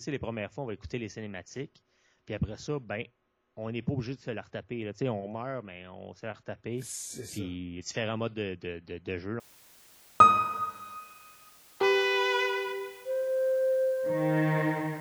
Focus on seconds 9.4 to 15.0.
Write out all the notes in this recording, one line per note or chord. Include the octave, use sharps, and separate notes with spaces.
D#6
G4 B4
C5
D#3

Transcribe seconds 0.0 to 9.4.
Tu sais, les premières fois, on va écouter les cinématiques, puis après ça, ben, on n'est pas obligé de se la retaper. Là. on meurt, mais on se la retaper. Puis différents modes de, de, de, jeu.